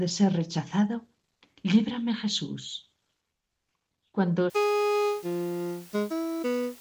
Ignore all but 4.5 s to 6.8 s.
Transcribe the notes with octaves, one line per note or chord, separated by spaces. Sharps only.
G#4
F3
G#3
E4
B3